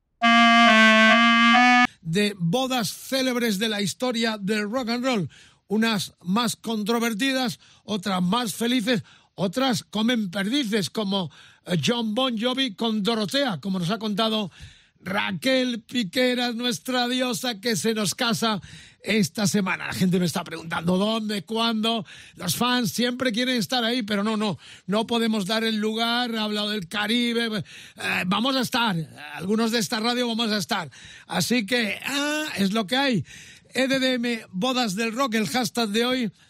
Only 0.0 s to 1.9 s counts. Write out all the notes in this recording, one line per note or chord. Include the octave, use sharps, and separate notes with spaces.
A#3
A3
A#3
B3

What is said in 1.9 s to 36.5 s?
de bodas célebres de la historia del rock and roll. Unas más controvertidas, otras más felices, otras comen perdices, como eh, John Bon Jovi con Dorotea, como nos ha contado Raquel Piqueras, nuestra diosa que se nos casa esta semana. La gente me está preguntando dónde, cuándo. Los fans siempre quieren estar ahí, pero no, no, no podemos dar el lugar. Ha hablado del Caribe. Eh, vamos a estar. Algunos de esta radio vamos a estar. Así que, ah, es lo que hay. EDDM Bodas del Rock, el hashtag de hoy.